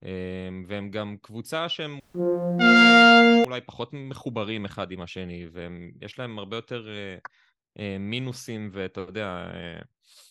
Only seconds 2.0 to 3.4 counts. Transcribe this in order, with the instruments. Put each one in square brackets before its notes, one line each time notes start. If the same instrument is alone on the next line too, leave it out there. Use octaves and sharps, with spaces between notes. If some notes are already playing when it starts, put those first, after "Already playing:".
[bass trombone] F3
[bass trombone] A#3 [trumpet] F5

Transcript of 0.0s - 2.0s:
והם גם קבוצה שהם